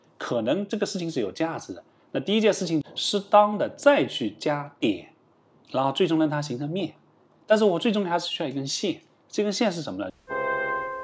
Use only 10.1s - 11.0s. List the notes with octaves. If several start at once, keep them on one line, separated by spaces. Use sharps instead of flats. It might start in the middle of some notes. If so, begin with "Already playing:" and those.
C#2 C3 C5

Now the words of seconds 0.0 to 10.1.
可能这个事情是有价值的。那第一件事情，适当的再去加点，然后最终让它形成面。但是我最终还是需要一根线，这根线是什么呢？